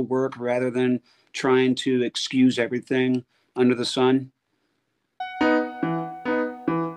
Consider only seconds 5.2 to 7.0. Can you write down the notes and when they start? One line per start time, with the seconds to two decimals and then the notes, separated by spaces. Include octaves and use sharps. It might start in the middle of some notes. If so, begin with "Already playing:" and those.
Already playing: F#5
5.41 B3 D#4
5.83 E3
6.25 B3 D#4
6.68 E3